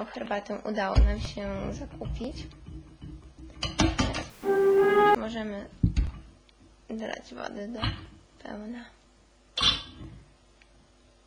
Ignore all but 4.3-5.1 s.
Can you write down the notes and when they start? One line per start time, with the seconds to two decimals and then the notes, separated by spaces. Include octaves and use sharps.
4.44 G4
4.81 G#4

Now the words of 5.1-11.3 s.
możemy dodać wody do pełna.